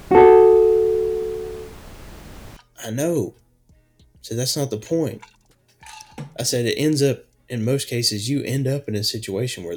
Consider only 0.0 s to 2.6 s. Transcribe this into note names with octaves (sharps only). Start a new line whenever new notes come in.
F#4 A4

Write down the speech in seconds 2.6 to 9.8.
"I know." I said that's not the point. I said it ends up in most cases you end up in a situation where